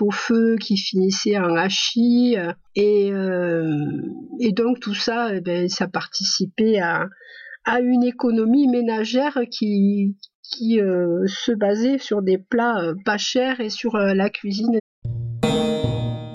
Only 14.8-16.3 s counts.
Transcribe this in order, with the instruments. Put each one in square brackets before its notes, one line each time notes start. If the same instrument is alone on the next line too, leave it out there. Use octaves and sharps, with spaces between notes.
[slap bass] A#2
[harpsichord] D#3 [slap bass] A3 C4
[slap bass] A#2